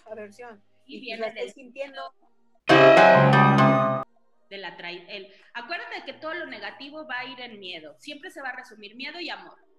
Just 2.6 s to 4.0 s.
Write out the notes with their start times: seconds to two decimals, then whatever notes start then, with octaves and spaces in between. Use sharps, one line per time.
2.69 C#3 C4 E4 G4 D#5 E5
2.97 F#3 C4 G#5
3.15 C#2 C6
3.33 G3 D#6
3.58 C3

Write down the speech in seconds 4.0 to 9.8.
de la el, acuérdate que todo lo negativo va a ir en miedo, siempre se va a resumir miedo y amor.